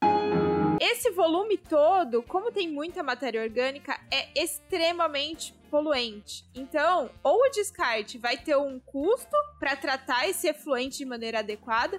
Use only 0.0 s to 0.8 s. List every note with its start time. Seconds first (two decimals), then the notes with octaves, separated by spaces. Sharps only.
0.02 G#2 F3 G#3 G#4 G#5
0.32 F2 D#3 G#3
0.61 D#3 G#3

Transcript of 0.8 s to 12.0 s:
Esse volume todo, como tem muita matéria orgânica, é extremamente poluente. Então, ou o descarte vai ter um custo para tratar esse efluente de maneira adequada,